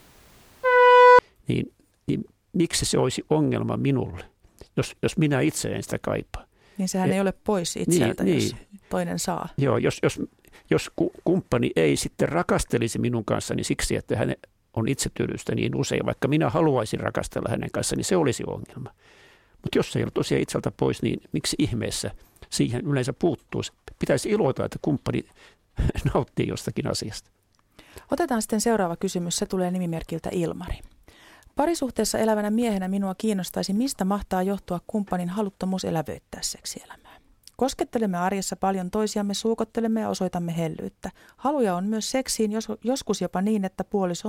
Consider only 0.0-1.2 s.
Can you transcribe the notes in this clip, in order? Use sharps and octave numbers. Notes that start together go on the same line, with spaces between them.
B4